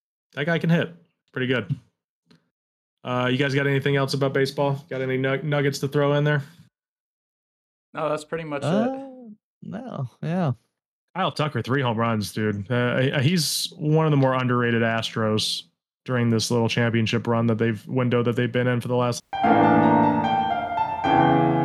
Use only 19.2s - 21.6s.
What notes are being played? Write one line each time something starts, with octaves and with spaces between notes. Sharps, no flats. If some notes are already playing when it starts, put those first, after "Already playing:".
G5
A2 E3 A#3 D4 F5
A5
A#5
A5
G5
F5
A5
E2 C#3 E3 G5